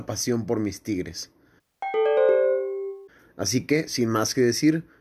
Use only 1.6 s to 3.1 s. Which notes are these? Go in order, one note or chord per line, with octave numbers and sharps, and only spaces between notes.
G5
A4
D5
C5
G4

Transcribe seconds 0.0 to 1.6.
pasión por mis Tigres.